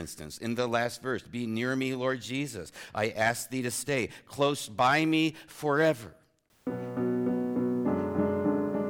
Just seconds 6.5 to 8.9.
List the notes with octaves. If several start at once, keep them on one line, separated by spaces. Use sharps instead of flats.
B2 F#3 B3
B2 F#3 B3
B2 F#3 B3
B2 F#3 B3
F#2 D3 G#3 D4
F#2 D3 G#3 D4
F#2 D3 G#3 D4
G#3 D4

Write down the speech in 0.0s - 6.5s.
instance, in the last verse Be near me, Lord Jesus. I ask thee to stay close by me forever.